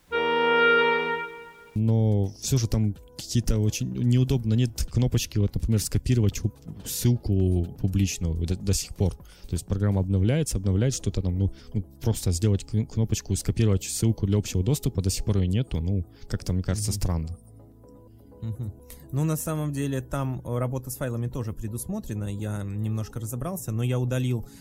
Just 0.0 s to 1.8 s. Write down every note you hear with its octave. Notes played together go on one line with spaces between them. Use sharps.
E2 A#4